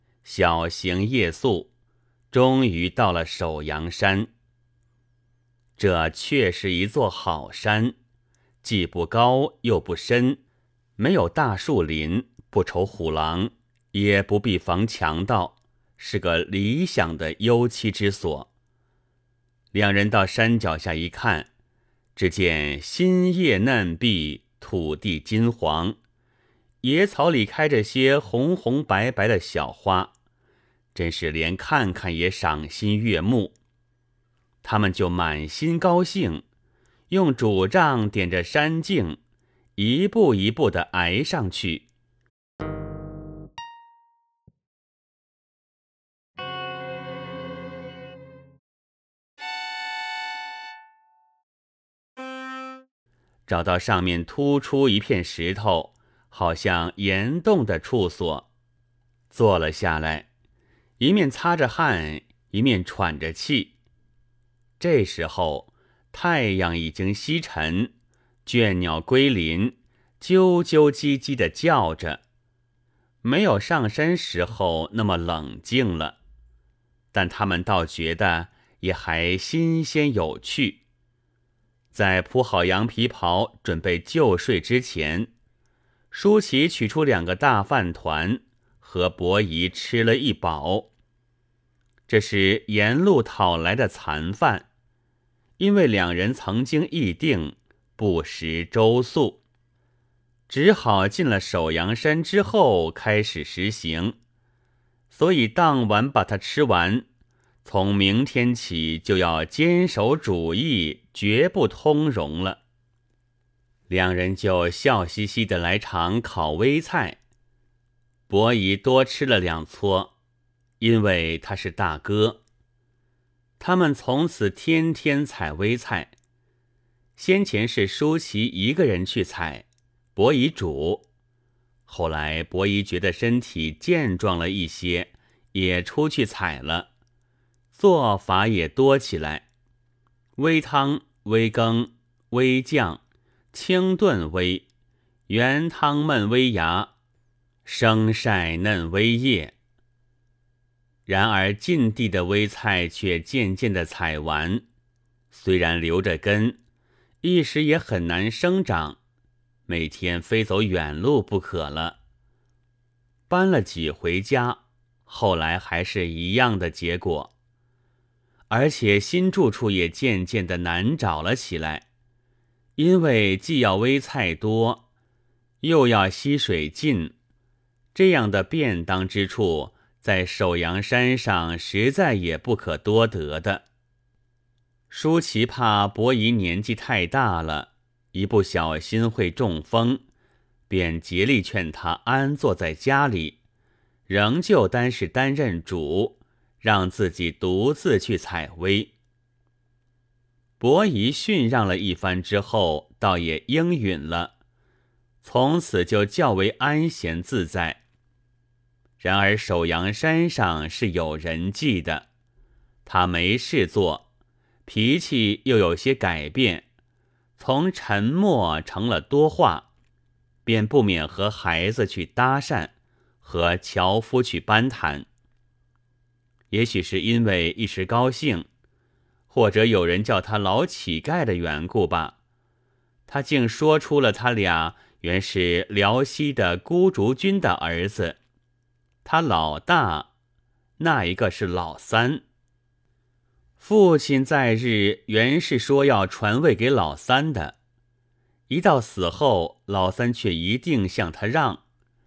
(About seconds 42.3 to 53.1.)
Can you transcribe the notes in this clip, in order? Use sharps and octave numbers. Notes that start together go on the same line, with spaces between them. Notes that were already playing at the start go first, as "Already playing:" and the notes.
G1 D#3
A#5
F2 C#3 F#4 C5
F#5 A5
C4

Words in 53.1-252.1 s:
找到上面突出一片石头，好像岩洞的处所，坐了下来，一面擦着汗，一面喘着气。这时候太阳已经西沉，倦鸟归林，啾啾唧唧的叫着，没有上山时候那么冷静了。但他们倒觉得也还新鲜有趣。在铺好羊皮袍，准备就睡之前，舒淇取出两个大饭团，和伯夷吃了一饱。这是沿路讨来的残饭，因为两人曾经议定不食粥粟，只好进了首阳山之后开始实行，所以当晚把它吃完。从明天起就要坚守主义，绝不通融了。两人就笑嘻嘻的来尝烤微菜。伯夷多吃了两撮，因为他是大哥。他们从此天天采微菜。先前是舒淇一个人去采，伯夷煮。后来伯夷觉得身体健壮了一些，也出去采了。做法也多起来，微汤、微羹、微酱、清炖微、原汤焖微芽、生晒嫩微叶。然而近地的微菜却渐渐的采完，虽然留着根，一时也很难生长，每天非走远路不可了。搬了几回家，后来还是一样的结果。而且新住处也渐渐的难找了起来，因为既要煨菜多，又要溪水近，这样的便当之处，在首阳山上实在也不可多得的。舒淇怕伯夷年纪太大了，一不小心会中风，便竭力劝他安坐在家里，仍旧单是担任主。让自己独自去采薇。伯夷训让了一番之后，倒也应允了，从此就较为安闲自在。然而首阳山上是有人迹的，他没事做，脾气又有些改变，从沉默成了多话，便不免和孩子去搭讪，和樵夫去攀谈。也许是因为一时高兴，或者有人叫他老乞丐的缘故吧，他竟说出了他俩原是辽西的孤竹君的儿子。他老大，那一个是老三。父亲在日原是说要传位给老三的，一到死后，老三却一定向他让，